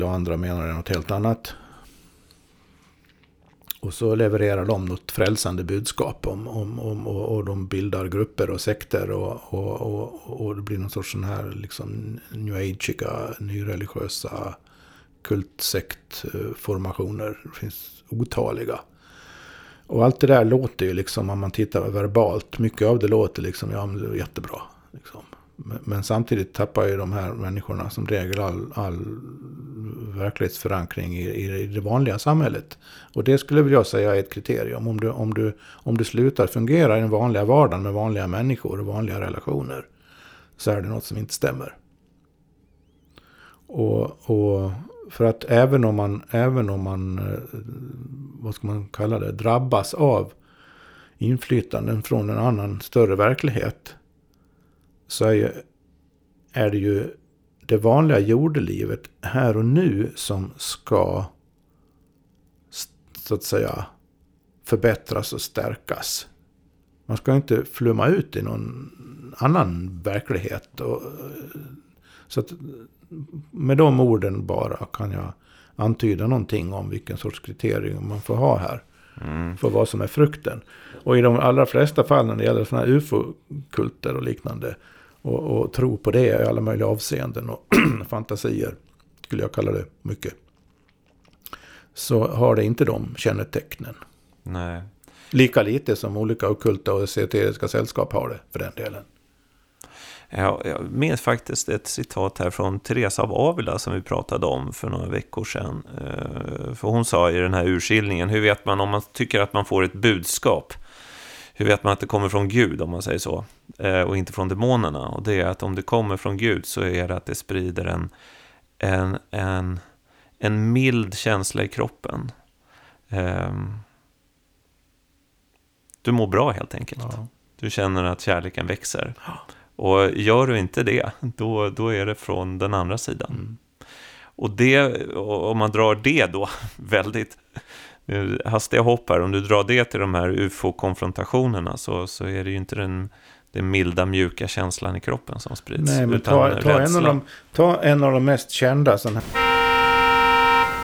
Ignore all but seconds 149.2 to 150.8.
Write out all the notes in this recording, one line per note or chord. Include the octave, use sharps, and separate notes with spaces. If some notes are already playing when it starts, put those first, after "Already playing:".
C4 A#4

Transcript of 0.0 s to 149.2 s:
och andra menar är något helt annat. Och så levererar de något frälsande budskap om, om, om och, och de bildar grupper och sekter och, och, och, och det blir någon sorts sån här liksom new ageiga, nyreligiösa kultsektformationer. Det finns otaliga. Och allt det där låter ju liksom, om man tittar verbalt, mycket av det låter liksom, ja men det är jättebra. Liksom. Men samtidigt tappar ju de här människorna som regel all, all verklighetsförankring i, i, det vanliga samhället. Och det skulle jag säga är ett kriterium. Om du, om, du, om du slutar fungera i den vanliga vardagen med vanliga människor och vanliga relationer. Så är det något som inte stämmer. Och, och för att även om man, även om man, eh, vad ska man kalla det, drabbas av inflytanden från en annan större verklighet. Så är, är det ju det vanliga jordelivet här och nu som ska så att säga förbättras och stärkas. Man ska inte flumma ut i någon annan verklighet. Och, så att med de orden bara kan jag antyda någonting om vilken sorts kriterium man får ha här. Mm. För vad som är frukten. Och i de allra flesta fall när det gäller sådana här ufo-kulter och liknande. Och, och tro på det i alla möjliga avseenden och fantasier. Skulle jag kalla det mycket. Så har det inte de kännetecknen. Nej. Lika lite som olika okulta och esoteriska sällskap har det för den delen. Jag, jag minns faktiskt ett citat här från Teresa av Avila som vi pratade om för några veckor sedan. Eh, för hon sa i den här urskiljningen, hur vet man om man tycker att man får ett budskap? Hur vet man att det kommer från Gud, om man säger så, eh, och inte från demonerna? Och det är att om det kommer från Gud så är det att det sprider en, en, en, en mild känsla i kroppen. Ehm, du mår bra helt enkelt. Ja. Du känner att kärleken växer. Och gör du inte det, då, då är det från den andra sidan. Mm. Och det, om man drar det då väldigt hastiga hopp här, om du drar det till de här ufo-konfrontationerna så, så är det ju inte den, den milda, mjuka känslan i kroppen som sprids. Nej, men ta, ta, en av de, ta en av de mest kända sådana